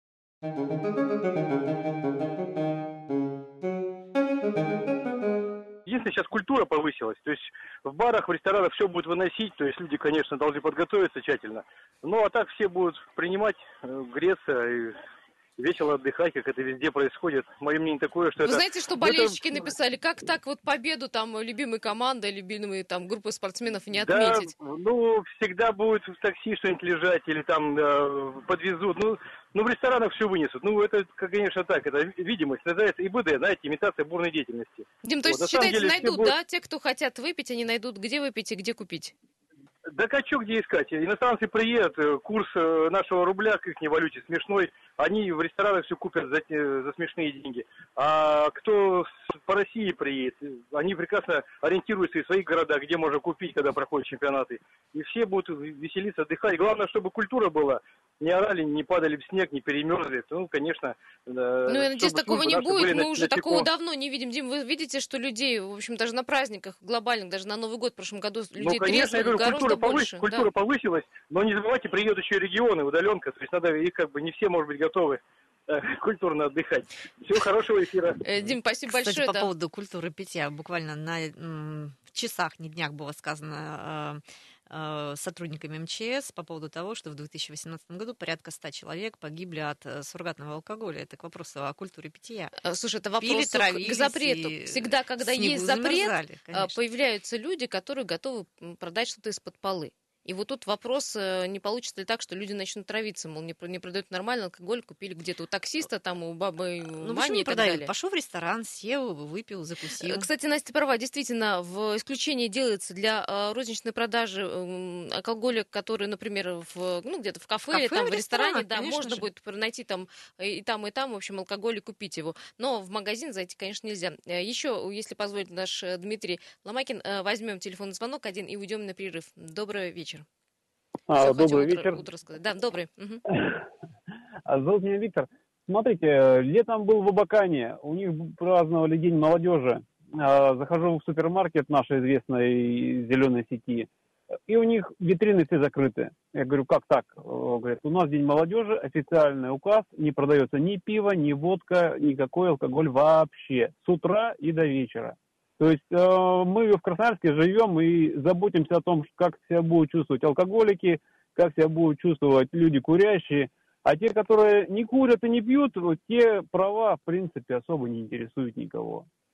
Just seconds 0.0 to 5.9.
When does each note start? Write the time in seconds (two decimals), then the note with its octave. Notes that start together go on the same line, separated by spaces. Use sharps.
0.43 D#3
0.57 C#3
0.70 D#3
0.84 G#3
0.97 C#4
1.09 G#3
1.23 F#3
1.36 D#3
1.50 C#3
1.67 D#3
1.84 D#3
2.03 C#3
2.20 D#3
2.38 F#3
2.56 D#3
3.09 C#3
3.63 F#3
4.15 C#4
4.29 C#4
4.43 G#3
4.56 D#3
4.69 G#3
4.87 C#4
5.05 B3
5.22 G#3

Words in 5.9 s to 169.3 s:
Единственное, сейчас культура повысилась. То есть, в барах, в ресторанах все будут выносить. То есть, люди, конечно, должны подготовиться тщательно. Ну, а так все будут принимать, греться и весело отдыхать, как это везде происходит. Мое мнение такое, что Вы это... знаете, что болельщики это... написали, как так вот победу там любимой команды, любимой там группы спортсменов не отметить? Да, ну, всегда будет в такси что-нибудь лежать или там э, подвезут. Ну, ну, в ресторанах все вынесут. Ну, это, конечно, так, это видимость. Называется ИБД, знаете, имитация бурной деятельности. Дим, то есть, вот, считаете, деле, найдут, будет... да? Те, кто хотят выпить, они найдут, где выпить и где купить? Да а что где искать? Иностранцы приедут, э, курс э, нашего рубля к их валюте смешной, они в ресторанах все купят за, за смешные деньги. А кто по России приедет, они прекрасно ориентируются в своих городах, где можно купить, когда проходят чемпионаты. И все будут веселиться, отдыхать. Главное, чтобы культура была не орали, не падали в снег, не перемерзли, ну, конечно... Ну, я надеюсь, такого не будет. Мы уже такого давно не видим. Дим, вы видите, что людей, в общем, даже на праздниках глобальных, даже на Новый год в прошлом году людей ну, конечно, я говорю, гораздо культура больше. Повыс... Культура повысилась, но не забывайте, приедут еще и регионы, удаленка, то есть надо, их как бы не все, может быть, готовы э, культурно отдыхать. Всего хорошего эфира. Э, Дим, спасибо Кстати, большое. по да. поводу культуры питья, буквально на в часах, не днях было сказано э, э, сотрудниками МЧС по поводу того, что в 2018 году порядка 100 человек погибли от э, суррогатного алкоголя. Это к вопросу о культуре питья. Слушай, это вопрос Пили, к запрету. Всегда, когда есть запрет, замерзали, появляются люди, которые готовы продать что-то из-под полы. И вот тут вопрос, э, не получится ли так, что люди начнут травиться, мол, не, не продают нормальный алкоголь, купили где-то у таксиста, там у бабы ну, Мани и так далее. Пошел в ресторан, сел, выпил, закусил. Э, кстати, Настя права, действительно, в исключение делается для э, розничной продажи алкоголя, который, например, в, ну, где-то в кафе, кафе или там в ресторане, да, можно же. будет найти там и там, и там, в общем, алкоголь и купить его. Но в магазин зайти, конечно, нельзя. Еще, если позволит наш Дмитрий Ломакин, возьмем телефонный звонок один и уйдем на перерыв. Добрый вечер. А, добрый вечер. Утро сказать. Да, добрый. Угу. Зовут меня Виктор. Смотрите, летом был в Абакане, у них праздновали День молодежи. А, захожу в супермаркет нашей известной зеленой сети, и у них витрины все закрыты. Я говорю, как так? Говорят, у нас День молодежи, официальный указ, не продается ни пиво, ни водка, никакой алкоголь вообще. С утра и до вечера. То есть э, мы в Красноярске живем и заботимся о том, как себя будут чувствовать алкоголики, как себя будут чувствовать люди курящие. А те, которые не курят и не пьют, те права, в принципе, особо не интересуют никого.